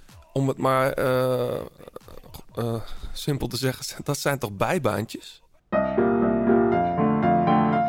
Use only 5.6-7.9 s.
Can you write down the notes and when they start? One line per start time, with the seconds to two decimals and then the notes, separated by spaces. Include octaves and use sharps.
5.72 C2 D#5
5.97 A#2 G3 A#3
6.22 C2
6.47 A#2 G3 A#3
6.72 F2 F5
6.97 D3 A3
7.22 F2 F5
7.47 D3 A3 G5
7.72 F5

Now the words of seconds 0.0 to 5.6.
om het maar eh, simpel te zeggen, dat zijn toch bijbaantjes?